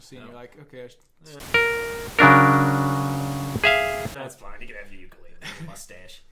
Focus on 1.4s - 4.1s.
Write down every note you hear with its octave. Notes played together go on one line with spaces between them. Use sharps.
A#4
C#3 F#3 D4 A#4
G#4 E5 F5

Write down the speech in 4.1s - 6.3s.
That's fine. You can have your ukulele, your mustache.